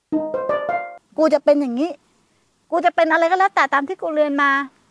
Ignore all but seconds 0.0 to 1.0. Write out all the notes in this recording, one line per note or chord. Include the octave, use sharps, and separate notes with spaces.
D#4
C5
D5
F5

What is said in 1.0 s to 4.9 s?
กูจะเป็นอย่างนี้กูจะเป็นอะไรก็แล้วแต่ตามที่กูเรียนมา